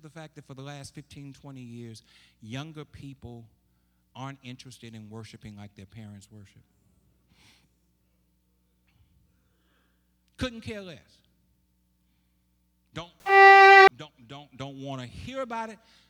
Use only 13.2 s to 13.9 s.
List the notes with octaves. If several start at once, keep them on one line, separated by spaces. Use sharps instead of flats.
G4